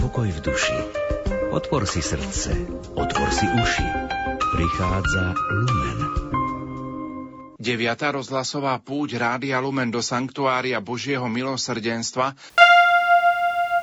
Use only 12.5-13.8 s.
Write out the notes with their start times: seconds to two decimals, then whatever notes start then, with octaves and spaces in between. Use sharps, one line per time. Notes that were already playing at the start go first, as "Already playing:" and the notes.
12.58 F5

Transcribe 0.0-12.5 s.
pokoj v duši, otvor si srdce, otvor si uši. Prichádza Lumen. 9. rozhlasová púť Rádia Lumen do Sanktuária Božieho milosrdenstva